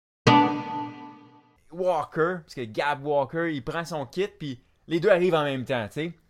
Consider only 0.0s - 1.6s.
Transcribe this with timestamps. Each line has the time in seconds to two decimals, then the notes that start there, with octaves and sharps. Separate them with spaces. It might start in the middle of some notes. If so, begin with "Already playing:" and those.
0.27 B3 D4